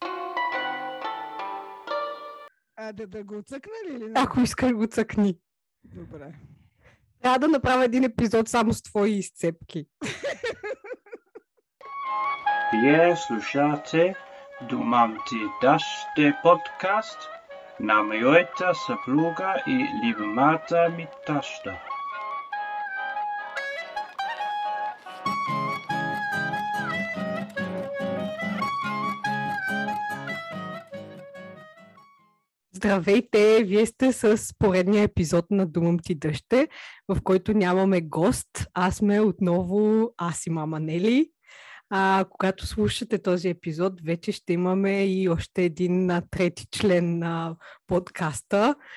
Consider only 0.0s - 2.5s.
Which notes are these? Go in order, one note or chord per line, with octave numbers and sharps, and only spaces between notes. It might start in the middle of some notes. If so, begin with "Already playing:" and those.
F4 F#4
B5
D#3 C4 F#5
D#3 A4
G3
A#4 D5